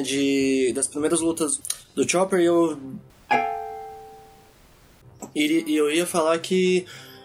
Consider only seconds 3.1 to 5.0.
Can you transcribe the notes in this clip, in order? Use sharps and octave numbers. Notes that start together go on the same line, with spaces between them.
A4 B4 F5 G5 G#5